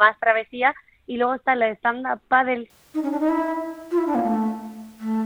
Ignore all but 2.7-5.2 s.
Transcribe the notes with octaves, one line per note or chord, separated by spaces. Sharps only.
D#4
C#4
D4
D#4
E4
F4
E4
D4
A#3
A3
A3